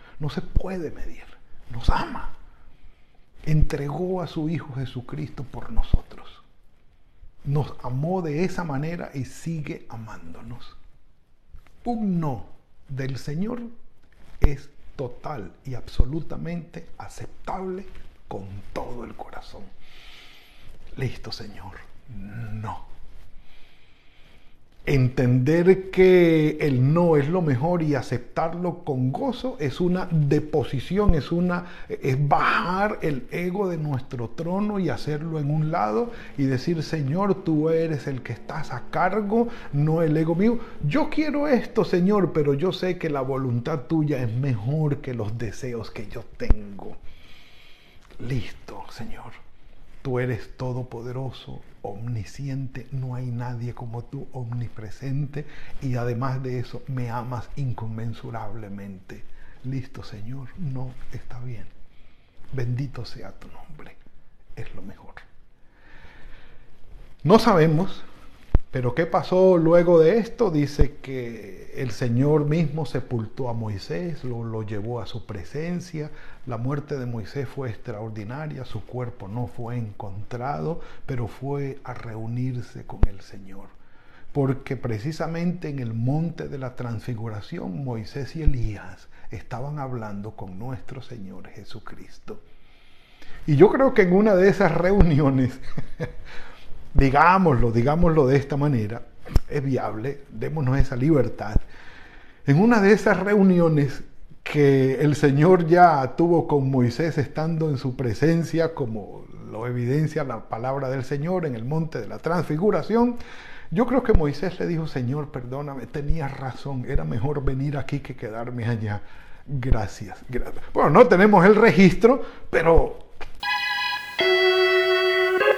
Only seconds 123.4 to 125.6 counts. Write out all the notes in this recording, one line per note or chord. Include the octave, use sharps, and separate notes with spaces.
G#5 B5
F#4 E5
G#4 C5 C#5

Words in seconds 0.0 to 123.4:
no se puede medir. Nos ama. Entregó a su Hijo Jesucristo por nosotros. Nos amó de esa manera y sigue amándonos. Un no del Señor es total y absolutamente aceptable con todo el corazón. Listo, Señor. No entender que el no es lo mejor y aceptarlo con gozo es una deposición, es una es bajar el ego de nuestro trono y hacerlo en un lado y decir, "Señor, tú eres el que estás a cargo, no el ego mío. Yo quiero esto, Señor, pero yo sé que la voluntad tuya es mejor que los deseos que yo tengo." Listo, Señor. Tú eres todopoderoso, omnisciente, no hay nadie como tú, omnipresente, y además de eso me amas inconmensurablemente. Listo, Señor, no está bien. Bendito sea tu nombre, es lo mejor. No sabemos pero ¿qué pasó luego de esto? Dice que el Señor mismo sepultó a Moisés, lo, llevó a su presencia. La muerte de Moisés fue extraordinaria, su cuerpo no fue encontrado, pero fue a reunirse con el Señor. Porque precisamente en el monte de la transfiguración Moisés y Elías estaban hablando con nuestro Señor Jesucristo. Y yo creo que en una de esas reuniones digámoslo, digámoslo de esta manera, es viable, démonos esa libertad. En una de esas reuniones que el Señor ya tuvo con Moisés estando en su presencia, como lo evidencia la palabra del Señor en el monte de la transfiguración, yo creo que Moisés le dijo, Señor, perdóname, tenías razón, era mejor venir aquí que quedarme allá. Gracias, gracias. Bueno, no tenemos el registro, pero